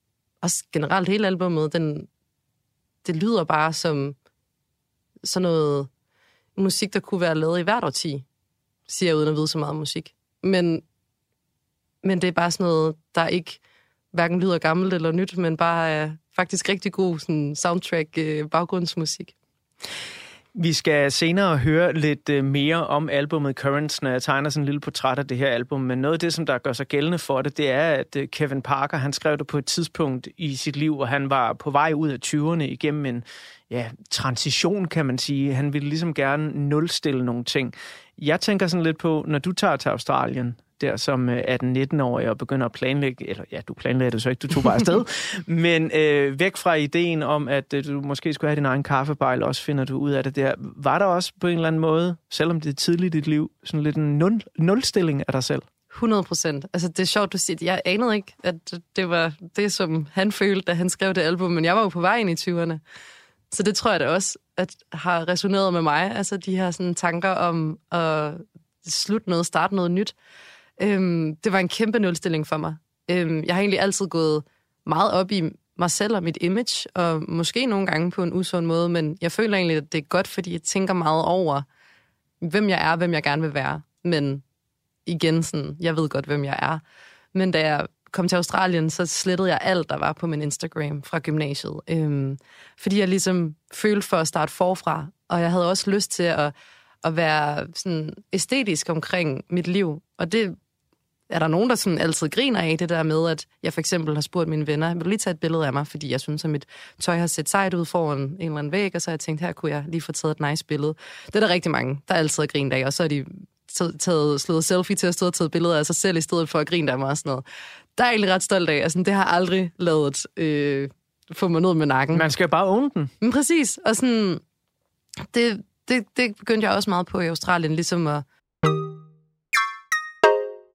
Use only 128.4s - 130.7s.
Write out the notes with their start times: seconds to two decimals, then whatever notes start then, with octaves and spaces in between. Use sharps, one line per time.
128.63 D#3 G4 D#6
129.53 C#6 E6 G6 A6 C7 D7
129.92 D#6 A#6
130.23 F#4 G#4 C5 D#5 A#5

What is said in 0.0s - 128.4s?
også generelt hele albumet, den, det lyder bare som sådan noget musik, der kunne være lavet i hvert årti, siger jeg uden at vide så meget om musik. Men, men det er bare sådan noget, der ikke hverken lyder gammelt eller nyt, men bare er faktisk rigtig god sådan soundtrack øh, baggrundsmusik. Vi skal senere høre lidt øh, mere om albumet Currents, når jeg tegner sådan en lille portræt af det her album. Men noget af det, som der gør sig gældende for det, det er, at øh, Kevin Parker, han skrev det på et tidspunkt i sit liv, hvor han var på vej ud af 20'erne igennem en ja, transition, kan man sige. Han ville ligesom gerne nulstille nogle ting. Jeg tænker sådan lidt på, når du tager til Australien, der som øh, 18-19-årig og begynder at planlægge, eller ja, du planlagde det så ikke, du tog bare afsted, men øh, væk fra ideen om, at øh, du måske skulle have din egen kaffebejl, også finder du ud af det der. Var der også på en eller anden måde, selvom det er tidligt i dit liv, sådan lidt en nul, nulstilling af dig selv? 100 procent. Altså, det er sjovt, du siger det. Jeg anede ikke, at det var det, som han følte, da han skrev det album, men jeg var jo på vej ind i 20'erne. Så det tror jeg da også, at har resoneret med mig. Altså, de her sådan, tanker om at slutte noget, starte noget nyt. Øhm, det var en kæmpe nulstilling for mig. Øhm, jeg har egentlig altid gået meget op i mig selv og mit image, og måske nogle gange på en usund måde, men jeg føler egentlig, at det er godt, fordi jeg tænker meget over, hvem jeg er, hvem jeg gerne vil være. Men igen, sådan, jeg ved godt, hvem jeg er. Men da jeg kom til Australien, så slettede jeg alt, der var på min Instagram fra gymnasiet. Øhm, fordi jeg ligesom følte for at starte forfra, og jeg havde også lyst til at, at være sådan æstetisk omkring mit liv. Og det er der nogen, der sådan altid griner af, det der med, at jeg for eksempel har spurgt mine venner, vil du lige tage et billede af mig, fordi jeg synes, at mit tøj har set sejt ud foran en eller anden væg, og så har jeg tænkt, her kunne jeg lige få taget et nice billede. Det er der rigtig mange, der altid har grint af, og så har de taget, slået selfie til at stå og taget billeder af sig selv, i stedet for at grine af mig og sådan noget. Der er jeg egentlig ret stolt af. Altså, det har aldrig lavet øh, få mig ned med nakken. Man skal bare own den. Men præcis, og sådan, det, det, det begyndte jeg også meget på i Australien, ligesom at